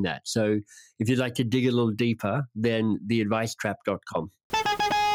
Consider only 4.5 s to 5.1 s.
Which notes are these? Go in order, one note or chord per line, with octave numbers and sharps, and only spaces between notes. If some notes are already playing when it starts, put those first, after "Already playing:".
A4
G#4
G#4
G#4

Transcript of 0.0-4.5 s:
that. So if you'd like to dig a little deeper, then theadvicetrap.com.